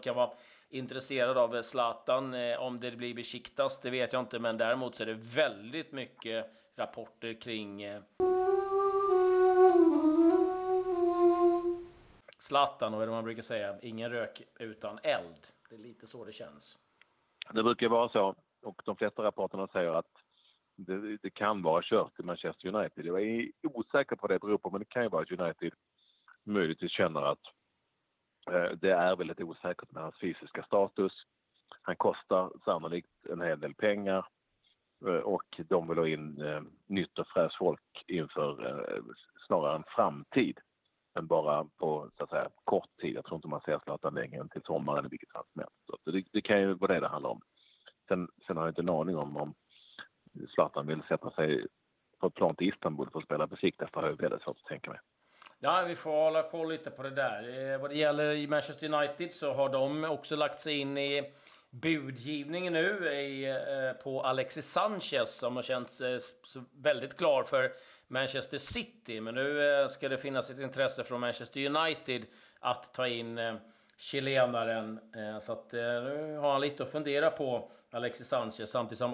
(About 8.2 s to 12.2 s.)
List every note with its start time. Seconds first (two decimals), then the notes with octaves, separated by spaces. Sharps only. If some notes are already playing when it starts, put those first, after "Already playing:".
Already playing: F#4
8.46 G4
9.08 F#4
9.69 F4
9.79 E4
9.89 D4
9.95 E4
10.00 D#4
10.15 E4
10.30 F#4
10.92 F4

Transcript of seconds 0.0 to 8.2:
kan vara intresserad av Zlatan. Eh, om det blir besiktas, det vet jag inte, men däremot så är det väldigt mycket rapporter kring eh,